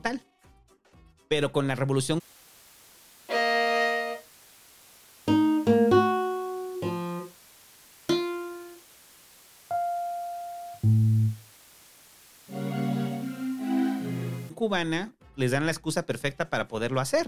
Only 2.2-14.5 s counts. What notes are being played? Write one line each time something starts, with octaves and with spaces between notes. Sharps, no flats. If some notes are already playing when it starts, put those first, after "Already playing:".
A#3 D#5
D#4
A#3
F#4
F3
F4
F5
A2
C#3 G3 A#3 C#5 F5 F#5
C4 F6
G#3 C4 E4 E5 F#5 G5
B2 F3 G#4